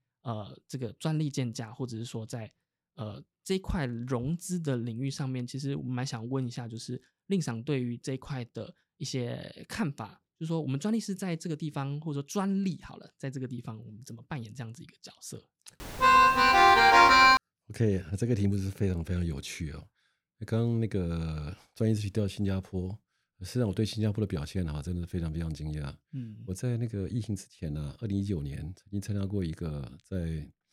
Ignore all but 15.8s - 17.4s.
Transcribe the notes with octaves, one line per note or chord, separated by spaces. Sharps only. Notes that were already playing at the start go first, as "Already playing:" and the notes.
B3 C5
B3 C4
F4 G4
A#3 G5
C#4 F4 A#4
C4